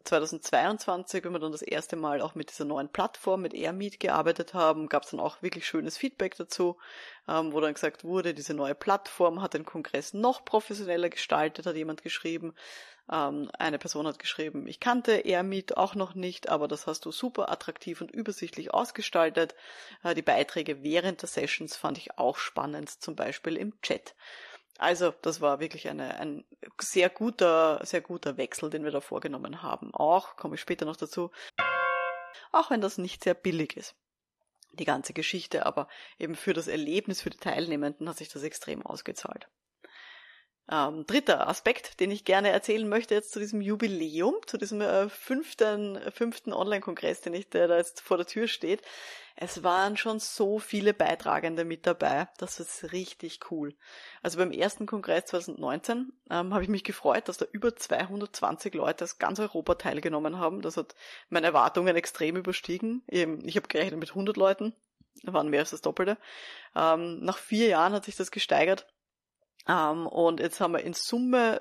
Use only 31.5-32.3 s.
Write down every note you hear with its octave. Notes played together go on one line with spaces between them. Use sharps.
C5 C#5 F5